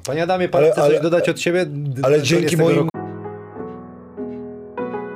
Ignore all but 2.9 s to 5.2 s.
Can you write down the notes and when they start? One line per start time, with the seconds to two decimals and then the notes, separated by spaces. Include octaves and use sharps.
2.94 G#2 E3 G#3 F#4
3.24 G#4
3.55 E2 B2 F#3 A4
4.17 E2 B2 G#3
4.77 B2 F#3 A3 B4
4.93 G#4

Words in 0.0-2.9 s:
Panie Adamie, pan Ale- chce ale- coś dodać od siebie? ale do dzięki 40 moim, roku?